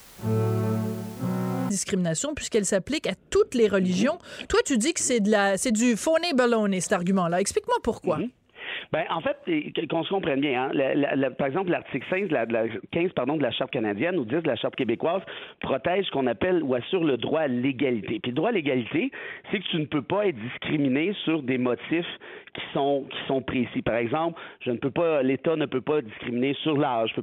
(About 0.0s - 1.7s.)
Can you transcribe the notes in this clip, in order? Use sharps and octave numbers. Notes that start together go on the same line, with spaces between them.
A2 F#3 A3
B2 F#3 C4